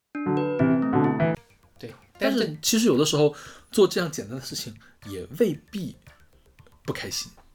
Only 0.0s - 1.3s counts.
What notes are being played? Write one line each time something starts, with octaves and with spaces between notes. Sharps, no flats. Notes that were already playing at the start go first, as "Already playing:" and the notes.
D4
D3 F#3
B4
C3 E3 C4
A3
B2 D3
E4
E3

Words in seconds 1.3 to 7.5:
对，但是其实有的时候做这样简单的事情也未必不开心。